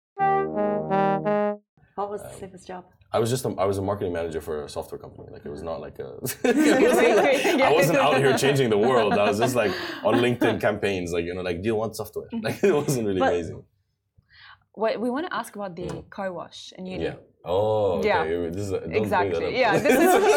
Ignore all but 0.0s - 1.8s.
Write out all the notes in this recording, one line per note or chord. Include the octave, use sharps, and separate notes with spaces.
D#2 D#3 G4
G#3
G3
G#3